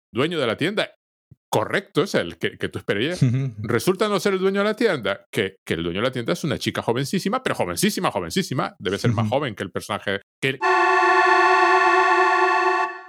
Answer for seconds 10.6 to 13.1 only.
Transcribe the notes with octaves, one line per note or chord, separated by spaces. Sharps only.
F4 F#4 A5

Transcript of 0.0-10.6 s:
dueño de la tienda, correcto es el que, tú esperarías, resulta no ser el dueño de la tienda, que, que, el dueño de la tienda es una chica jovencísima, pero jovencísima, jovencísima, debe ser más joven que el personaje, que,